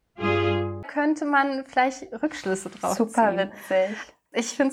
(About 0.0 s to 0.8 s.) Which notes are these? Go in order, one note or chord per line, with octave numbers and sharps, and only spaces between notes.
G2 G3 F4 G#4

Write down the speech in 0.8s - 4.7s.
könnte man vielleicht Rückschlüsse drauf Super ziehen. witzig. Ich finde